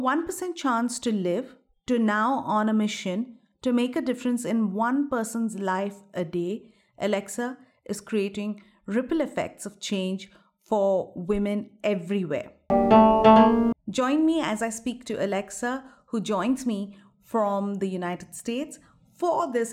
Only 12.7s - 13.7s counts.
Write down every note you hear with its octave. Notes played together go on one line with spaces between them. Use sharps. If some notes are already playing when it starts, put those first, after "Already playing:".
Already playing: G2 F#3 G3 A#3
A3
A3
A#3